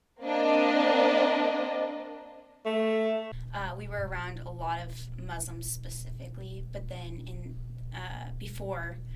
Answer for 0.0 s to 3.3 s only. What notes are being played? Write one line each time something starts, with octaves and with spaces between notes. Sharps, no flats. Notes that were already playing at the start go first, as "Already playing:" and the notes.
A#3 C4 D4 D5 D#5
A3